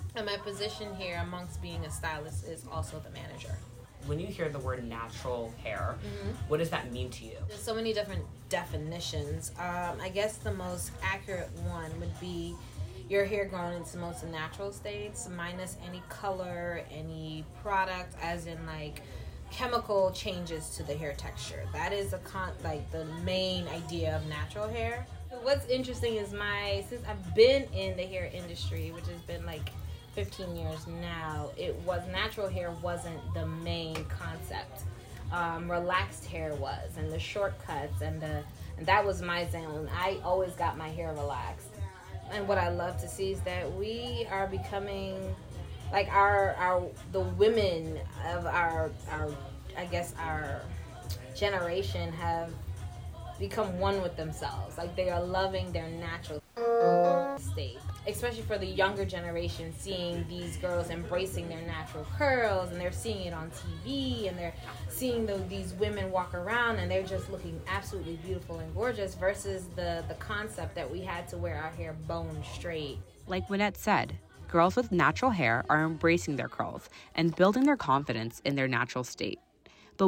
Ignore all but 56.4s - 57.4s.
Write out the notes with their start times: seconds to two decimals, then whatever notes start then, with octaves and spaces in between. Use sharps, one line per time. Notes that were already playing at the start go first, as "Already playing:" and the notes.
56.57 A#3
56.80 F3
57.04 C#4